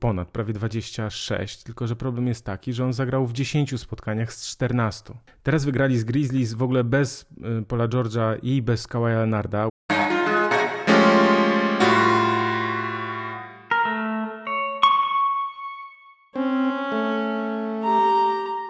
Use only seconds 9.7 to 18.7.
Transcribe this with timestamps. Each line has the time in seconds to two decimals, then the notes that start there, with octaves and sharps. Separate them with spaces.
9.90 G2
10.10 F4
10.26 G#3
10.51 A#2
10.87 F3 G#3 A3 C#4 F4 G4
11.80 A2 G3 F4 F#4
13.71 A#4
13.85 A3
14.47 C#5
14.83 C#6
15.03 C#6
16.36 C4 C#4
16.92 A3
17.83 G4 A#5